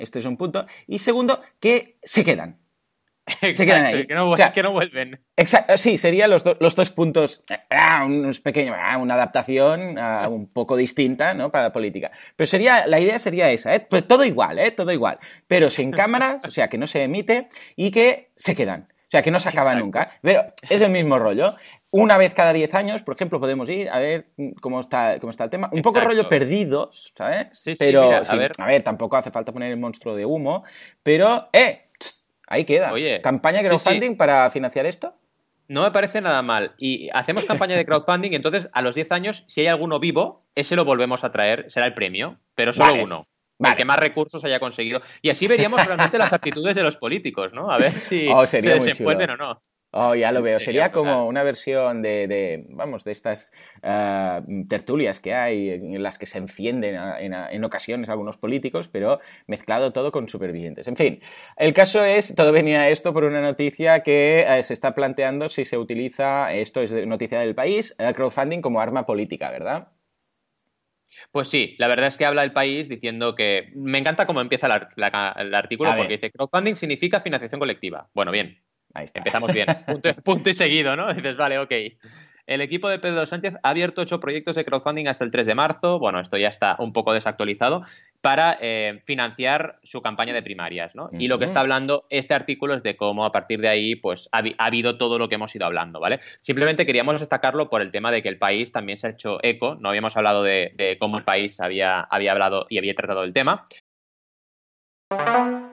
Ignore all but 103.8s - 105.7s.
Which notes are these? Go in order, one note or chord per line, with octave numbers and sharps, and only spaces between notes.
G3
D3
A#3
B3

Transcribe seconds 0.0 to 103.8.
este es un punto, y segundo, que se quedan. se quedan ahí. Que no, que no vuelven. Exacto, sí, serían los, los dos puntos, ah, unos pequeños, ah, una adaptación ah, un poco distinta, ¿no? Para la política. Pero sería, la idea sería esa, ¿eh? Pues todo igual, ¿eh? Todo igual. Pero sin cámaras, o sea, que no se emite y que se quedan. O sea, que no se acaba nunca. Pero es el mismo rollo una vez cada 10 años, por ejemplo, podemos ir a ver cómo está, cómo está el tema. Un poco rollo perdidos, ¿sabes? Sí, pero, sí, a, ver. tampoco hace falta poner el monstruo de humo, pero, ¡eh! Ahí queda. Oye, ¿Campaña de crowdfunding para financiar esto? No me parece nada mal. Y hacemos campaña de crowdfunding y entonces a los 10 años, si hay alguno vivo, ese lo volvemos a traer, será el premio, pero solo uno. El que más recursos haya conseguido. Y así veríamos realmente las actitudes de los políticos, ¿no? A ver si oh, se desenvuelven o no. Oh, ya lo veo. Sería como una versión de, vamos, de estas ah, tertulias que hay en las que se encienden en, ocasiones algunos políticos, pero mezclado todo con supervivientes. En fin, el caso es, todo venía esto por una noticia que eh, se está planteando si se utiliza, esto es noticia del país, el crowdfunding como arma política, ¿verdad? Pues sí, la verdad es que habla el país diciendo que me encanta cómo empieza el artículo porque dice crowdfunding significa financiación colectiva. Bueno, bien, Empezamos bien. Punto, y seguido, ¿no? Dices, vale, ok. El equipo de Pedro Sánchez ha abierto ocho proyectos de crowdfunding hasta el 3 de marzo. Bueno, esto ya está un poco desactualizado, para eh, financiar su campaña de primarias, ¿no? Y lo que está hablando este artículo es de cómo a partir de ahí, pues, ha, habido todo lo que hemos ido hablando, ¿vale? Simplemente queríamos destacarlo por el tema de que el país también se ha hecho eco. No habíamos hablado de, cómo el país había, había hablado y había tratado el tema.